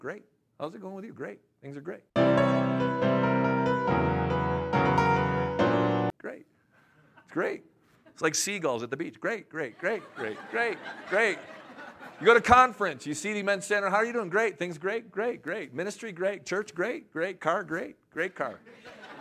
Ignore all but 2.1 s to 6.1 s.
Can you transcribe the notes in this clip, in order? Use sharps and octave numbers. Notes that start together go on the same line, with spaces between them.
C3 E3 G3 C4 E4 D5
C#5
B4
C3 E3 G3 C4 E4 C5
A#4
A#4
B4
E2 C#3 F#3 A#4
B4
E2 C#3 F#3 A#4
B4
A#4
B4
A#2 F#3 B3 D4 C5